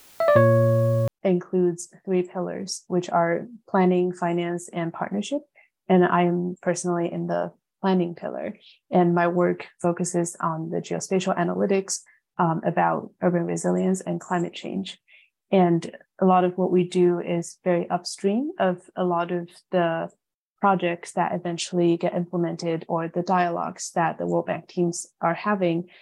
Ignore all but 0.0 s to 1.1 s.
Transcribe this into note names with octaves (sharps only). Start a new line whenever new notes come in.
E5
D5
A#2 C#5